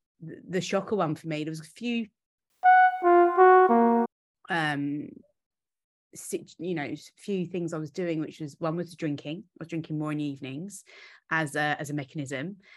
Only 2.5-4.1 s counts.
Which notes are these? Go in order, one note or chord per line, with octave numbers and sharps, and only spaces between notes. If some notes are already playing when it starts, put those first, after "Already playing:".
F#5
F4
F#4
A#3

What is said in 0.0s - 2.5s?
the shocker one for me. There was a few